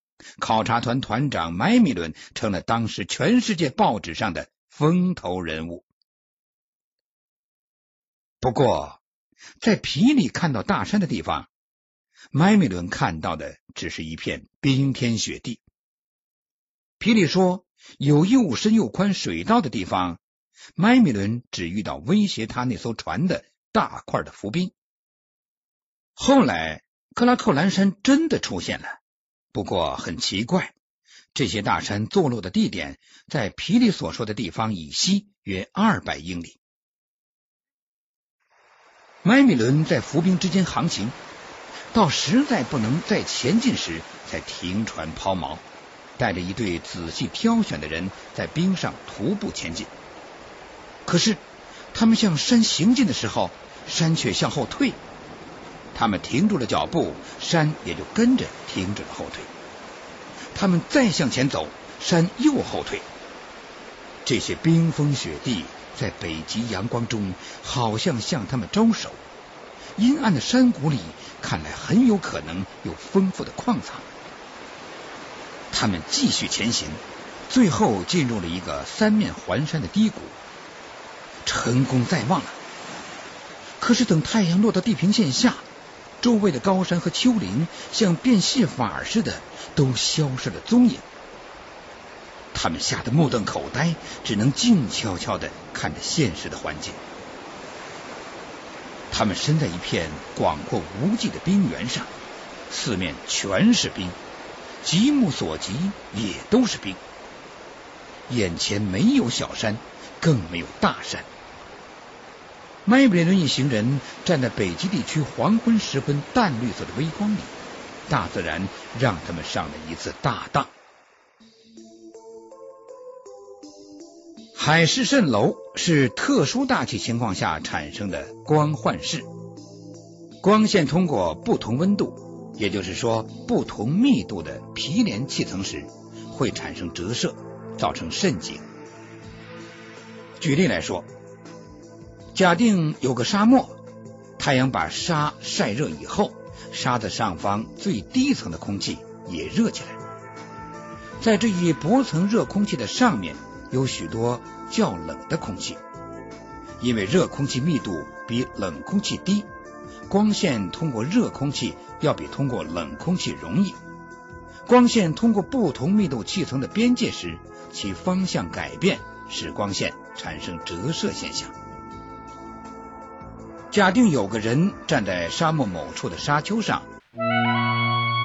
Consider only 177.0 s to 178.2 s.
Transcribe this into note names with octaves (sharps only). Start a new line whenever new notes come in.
A#2 E5
F#5
B5
C#6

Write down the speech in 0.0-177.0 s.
考察团团长麦米伦成了当时全世界报纸上的风头人物。不过，在皮里看到大山的地方，麦米伦看到的只是一片冰天雪地。皮里说，有又深又宽水道的地方。麦米伦只遇到威胁他那艘船的大块的浮冰。后来，克拉克兰山真的出现了，不过很奇怪，这些大山坐落的地点在皮里所说的地方以西约二百英里。麦米伦在浮冰之间航行，到实在不能再前进时，才停船抛锚，带着一队仔细挑选的人在冰上徒步前进。可是，他们向山行进的时候，山却向后退。他们停住了脚步，山也就跟着停止了后退。他们再向前走，山又后退。这些冰封雪地在北极阳光中，好像向他们招手。阴暗的山谷里，看来很有可能有丰富的矿藏。他们继续前行，最后进入了一个三面环山的低谷。成功在望了。可是等太阳落到地平线下，周围的高山和丘陵像变戏法似的都消失了踪影。他们吓得目瞪口呆，只能静悄悄的看着现实的环境。他们身在一片广阔无际的冰原上，四面全是冰，极目所及也都是冰。眼前没有小山，更没有大山。麦布雷顿一行人站在北极地区黄昏时分淡绿色的微光里，大自然让他们上了一次大当。海市蜃楼是特殊大气情况下产生的光幻视，光线通过不同温度，也就是说不同密度的皮连气层时，会产生折射，造成渗景。举例来说，假定有个沙漠，太阳把沙晒热以后，沙子上方最低层的空气也热起来，在这一薄层热空气的上面。有许多较冷的空气，因为热空气密度比冷空气低，光线通过热空气要比通过冷空气容易。光线通过不同密度气层的边界时，其方向改变，使光线产生折射现象。假定有个人站在沙漠某处的沙丘上